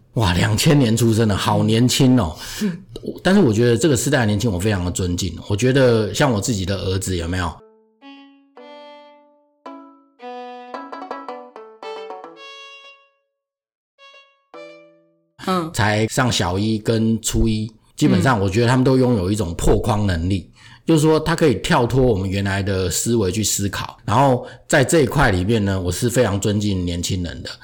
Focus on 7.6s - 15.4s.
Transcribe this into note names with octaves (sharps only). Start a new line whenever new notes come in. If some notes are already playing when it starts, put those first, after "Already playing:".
Already playing: A3
C#4
B3 D4
C#4 E4
B3
C#4 E4
C#4 E4
F#4
C#4 E4
B3 D4
A3
G3 A4
G3
F#3
E3
C#5
C#5
E3 D5